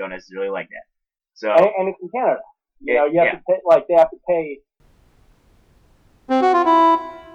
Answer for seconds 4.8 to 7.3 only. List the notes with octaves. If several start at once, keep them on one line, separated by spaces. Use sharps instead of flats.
C4
F#4
F4
E4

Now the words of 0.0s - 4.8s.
don't necessarily like that. So and, and it's in Canada. You know, you have yeah. to pay like they have to pay.